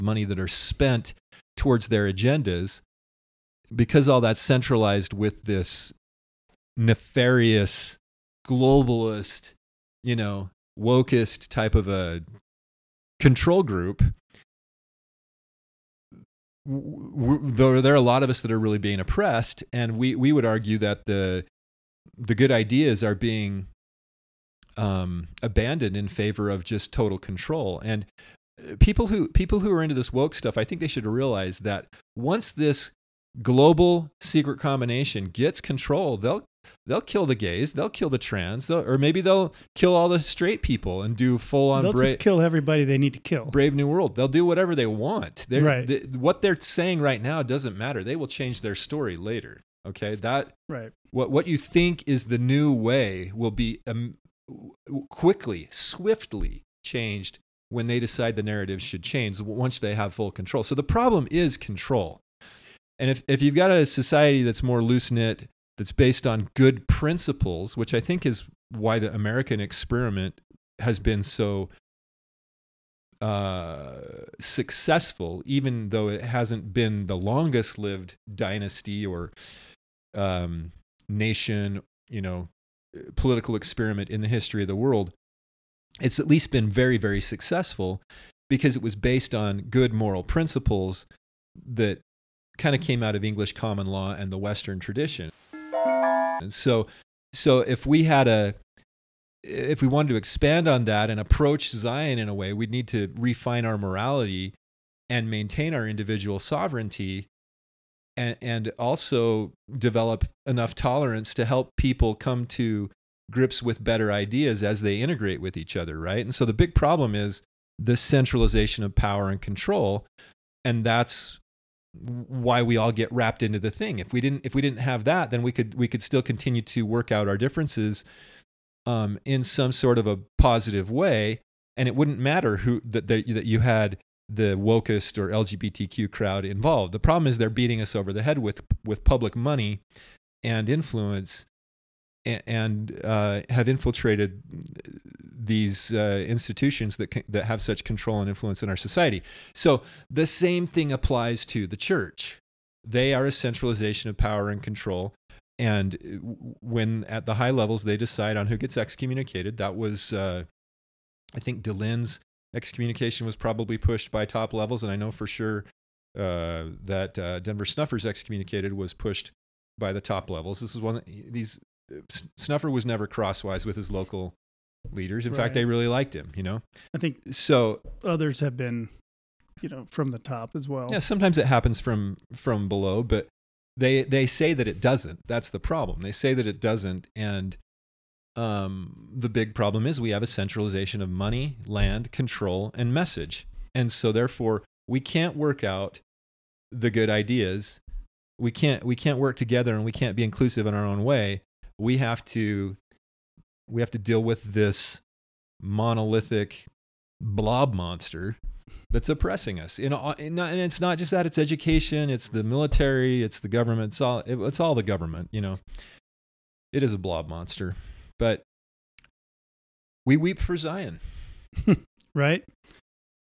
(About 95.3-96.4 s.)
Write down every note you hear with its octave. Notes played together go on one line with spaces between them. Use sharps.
D#4
C5 E5 F#5 A#5
C4 E5 C#7
G#5 B5 D6 G#6 A6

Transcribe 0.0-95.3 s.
of money that are spent towards their agendas because all that's centralized with this nefarious globalist you know wokest type of a control group there, there are a lot of us that are really being oppressed and we, we would argue that the the good ideas are being um, abandoned in favor of just total control. And uh, people who people who are into this woke stuff i think they should realize that once this global secret combination gets control they'll they'll kill the gays they'll kill the trans or maybe they'll kill all the straight people and do full on They'll bra- just kill everybody they need to kill. brave new world they'll do whatever they want They're- Right. th- what they're saying right now doesn't matter they will change their story later okay that Right. what what you think is the new way will be um, quickly, swiftly changed when they decide the narrative should change once they have full control. So the problem is control. And if, if you've got a society that's more loose knit, that's based on good principles, which I think is why the American experiment has been so uh, successful, even though it hasn't been the longest lived dynasty or um, nation, you know, political experiment in the history of the world. It's at least been very, very successful because it was based on good moral principles that kind of came out of English common law and the Western tradition.